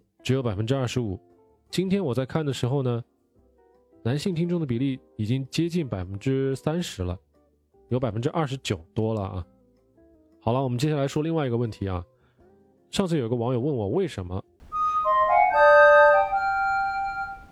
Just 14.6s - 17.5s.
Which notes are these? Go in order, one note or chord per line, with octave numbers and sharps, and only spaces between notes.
D#6
D#5 C6
F5 F#5 G#5
D5 A5 D#6 G6
G5
G5 F6